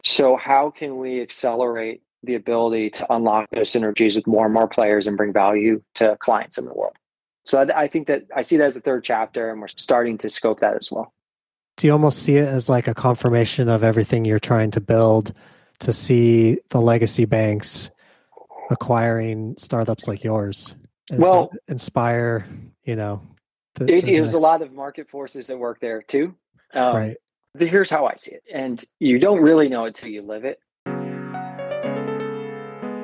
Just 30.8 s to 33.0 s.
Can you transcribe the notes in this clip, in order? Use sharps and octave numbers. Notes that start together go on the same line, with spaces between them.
C#3 F#3 B3
F#5
C#5
D5
C#3 G#3 B3 C#5
A4
A4
A4
G#3 B3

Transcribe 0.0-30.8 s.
So how can we accelerate the ability to unlock those synergies with more and more players and bring value to clients in the world? So I, I think that I see that as a third chapter, and we're starting to scope that as well. Do you almost see it as like a confirmation of everything you're trying to build to see the legacy banks acquiring startups like yours? Does Well- inspire, you know, the, It the is a lot of market forces that work there too. Um, right. the- here's how I see it. And you don't really know it till you live it,